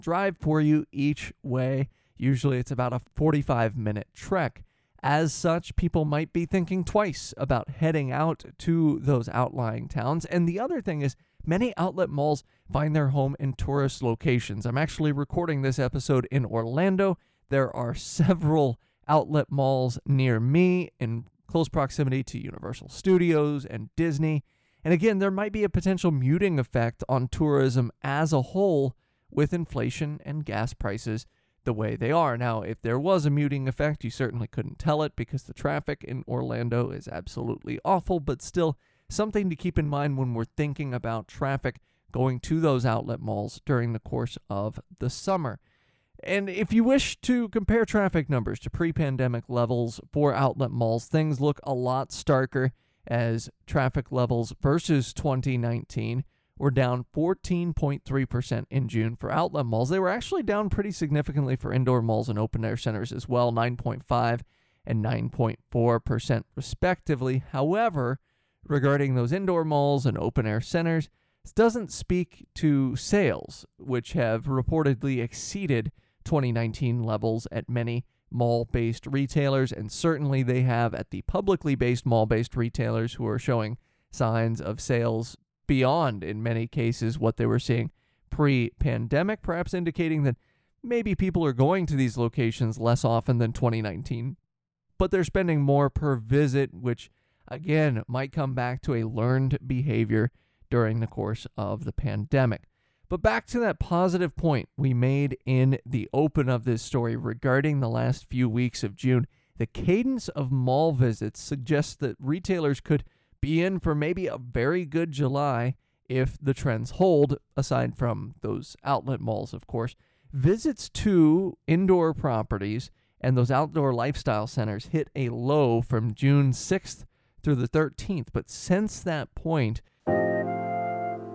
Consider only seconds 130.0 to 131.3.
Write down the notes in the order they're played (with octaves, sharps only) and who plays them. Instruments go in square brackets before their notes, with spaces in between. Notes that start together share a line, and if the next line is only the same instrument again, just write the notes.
[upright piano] A2 F3 A3 C4 G4 [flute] D#5
[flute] F5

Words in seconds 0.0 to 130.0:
drive for you each way. Usually, it's about a 45 minute trek. As such, people might be thinking twice about heading out to those outlying towns. And the other thing is, many outlet malls find their home in tourist locations. I'm actually recording this episode in Orlando. There are several outlet malls near me in close proximity to Universal Studios and Disney. And again, there might be a potential muting effect on tourism as a whole with inflation and gas prices the way they are. Now, if there was a muting effect, you certainly couldn't tell it because the traffic in Orlando is absolutely awful, but still something to keep in mind when we're thinking about traffic going to those outlet malls during the course of the summer. And if you wish to compare traffic numbers to pre pandemic levels for outlet malls, things look a lot starker as traffic levels versus 2019 were down 14.3% in June for outlet malls. They were actually down pretty significantly for indoor malls and open air centers as well, 9.5 and 9.4% respectively. However, regarding those indoor malls and open air centers, this doesn't speak to sales, which have reportedly exceeded 2019 levels at many mall based retailers, and certainly they have at the publicly based mall based retailers who are showing signs of sales beyond, in many cases, what they were seeing pre pandemic, perhaps indicating that maybe people are going to these locations less often than 2019, but they're spending more per visit, which again might come back to a learned behavior during the course of the pandemic. But back to that positive point we made in the open of this story regarding the last few weeks of June. The cadence of mall visits suggests that retailers could be in for maybe a very good July if the trends hold, aside from those outlet malls, of course. Visits to indoor properties and those outdoor lifestyle centers hit a low from June 6th through the 13th. But since that point,